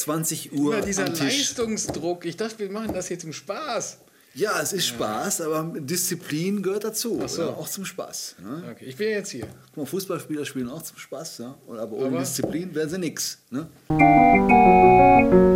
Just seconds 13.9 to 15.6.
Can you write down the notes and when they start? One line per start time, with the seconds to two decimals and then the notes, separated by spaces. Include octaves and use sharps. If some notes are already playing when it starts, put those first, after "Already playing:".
Already playing: D#3
14.00 D4 F5 G5
14.17 B3
14.33 G3
14.49 A#3 F#5 G#5
14.65 F#3
14.82 B2
14.98 C#4
15.15 A#3
15.32 F#3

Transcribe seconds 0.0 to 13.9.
20 Uhr Immer dieser am Tisch. Leistungsdruck. Ich dachte, wir machen das hier zum Spaß. Ja, es ist Spaß, aber Disziplin gehört dazu. Ach so. ja, auch zum Spaß. Ne? Okay, ich bin jetzt hier. Guck mal, Fußballspieler spielen auch zum Spaß, ja? Und aber ohne Aber- Disziplin wären sie nix. Ne?